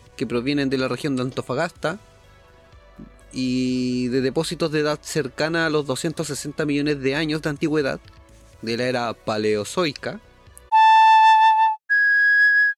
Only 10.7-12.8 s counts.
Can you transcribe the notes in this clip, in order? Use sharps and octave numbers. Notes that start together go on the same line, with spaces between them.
A5
G#6